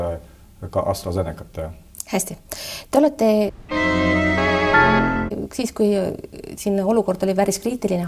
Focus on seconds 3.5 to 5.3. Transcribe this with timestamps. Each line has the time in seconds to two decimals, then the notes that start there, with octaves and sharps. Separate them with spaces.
3.71 F2 F#3 D#4 C5 E5
4.38 G#4 C#5
4.73 F1 F3 A3 A5 F6 A6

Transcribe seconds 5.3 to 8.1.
siis, kui siin olukord oli päris kriitiline